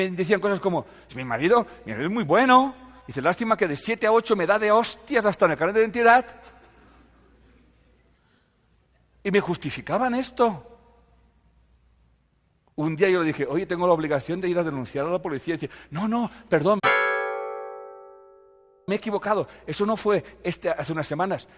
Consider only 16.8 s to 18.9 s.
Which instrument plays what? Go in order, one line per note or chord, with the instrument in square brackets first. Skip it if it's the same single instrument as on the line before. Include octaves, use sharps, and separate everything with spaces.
[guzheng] G4 A4 B4 C#5 F5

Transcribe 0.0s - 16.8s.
me decían cosas como, mi marido, mi marido es muy bueno. Dice, lástima que de siete a ocho me da de hostias hasta en el de identidad. Y me justificaban esto. Un día yo le dije, oye, tengo la obligación de ir a denunciar a la policía. Y dice, no, no, perdón,